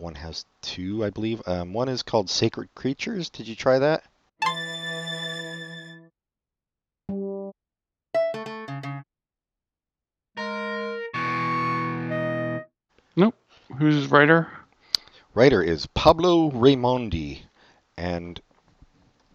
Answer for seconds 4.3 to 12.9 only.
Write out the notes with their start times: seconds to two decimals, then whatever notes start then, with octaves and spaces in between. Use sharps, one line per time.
4.42 E3 A5 C6 A6
7.09 G3
8.14 E5
8.34 A3
8.46 A3
8.68 C#3
8.83 C#3
10.37 G#3 A#4
11.14 B2 E3 C#6
12.10 D#5